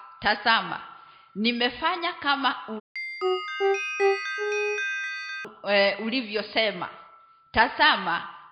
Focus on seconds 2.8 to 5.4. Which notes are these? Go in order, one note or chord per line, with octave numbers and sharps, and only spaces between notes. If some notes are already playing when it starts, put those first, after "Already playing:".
C7
F#4 D#6
G6
G4
D#7
G4 B6
G6
G#4
D#7
G6
B6
G6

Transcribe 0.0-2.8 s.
tazama nimefanya kama